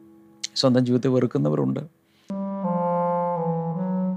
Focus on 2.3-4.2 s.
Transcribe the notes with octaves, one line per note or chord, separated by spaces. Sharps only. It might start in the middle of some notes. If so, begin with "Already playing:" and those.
Already playing: G3
F3
E3
F#3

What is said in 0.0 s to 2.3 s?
സ്വന്തം ജീവിതത്തെ വെറുക്കുന്നവരുണ്ട്.